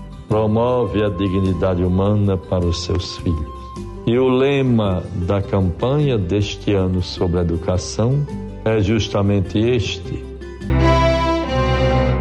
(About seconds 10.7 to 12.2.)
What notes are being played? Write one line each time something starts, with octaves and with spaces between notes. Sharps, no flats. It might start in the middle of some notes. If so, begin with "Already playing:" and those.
Already playing: C2 C3 E3
E4
C2 B2 C4